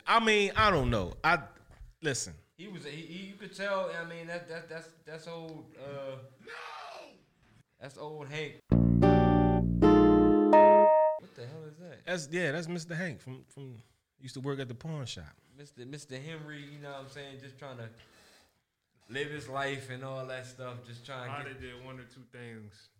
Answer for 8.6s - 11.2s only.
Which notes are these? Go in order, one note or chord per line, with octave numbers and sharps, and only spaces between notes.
A#1
F#3 D4 G4
G#3 D#4 F4 A4
D#5 A#5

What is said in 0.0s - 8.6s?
I mean, I don't know. I listen. He was. He, he, you could tell. I mean, that that that's that's old. Uh, no. That's old Hank.